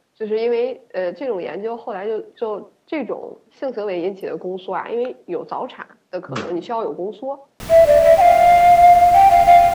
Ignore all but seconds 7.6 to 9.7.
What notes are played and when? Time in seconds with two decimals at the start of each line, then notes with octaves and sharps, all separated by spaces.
7.70 E5
7.87 D5
8.02 E5
8.18 G5
8.21 F5
9.14 G5
9.31 F5
9.47 F5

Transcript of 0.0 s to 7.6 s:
就是因为呃，这种研究后来就就这种性行为引起的宫缩啊，因为有早产的可能，你需要有宫缩，